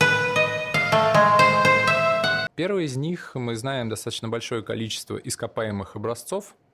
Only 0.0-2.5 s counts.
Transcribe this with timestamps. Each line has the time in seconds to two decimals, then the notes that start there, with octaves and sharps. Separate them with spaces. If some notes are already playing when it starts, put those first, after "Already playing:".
0.01 B4
0.36 D#5
0.74 F5
0.92 A3
1.14 G#3
1.39 C5
1.65 C5
1.87 E5
2.24 F#5